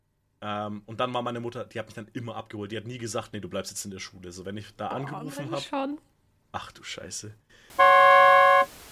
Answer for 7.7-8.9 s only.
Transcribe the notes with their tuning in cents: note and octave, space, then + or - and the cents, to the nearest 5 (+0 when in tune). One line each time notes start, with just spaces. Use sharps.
C#5 +0 F#5 +0 C6 +20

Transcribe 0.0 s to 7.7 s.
Ähm, und dann war meine Mutter, die hat mich dann immer abgeholt. Die hat nie gesagt, nee, du bleibst jetzt in der Schule. So, wenn ich da angerufen Oh, habe, schon. ach du Scheiße.